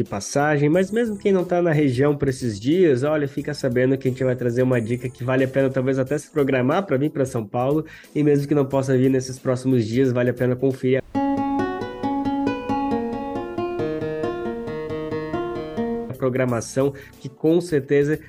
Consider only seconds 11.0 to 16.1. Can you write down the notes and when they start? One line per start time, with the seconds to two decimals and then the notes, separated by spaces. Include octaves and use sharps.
11.15 C#4
11.37 C#4
11.59 F#4
11.81 B4
12.03 C#4
12.25 C#4
12.47 B4
12.69 C#4
12.91 A#3
13.13 C#4
13.35 F4
13.58 F4
13.79 D#3
14.01 D#3
14.23 F4
14.45 A#3
14.67 D#3
14.89 D#3
15.11 D#3
15.33 F4
15.55 D#3
15.77 A#3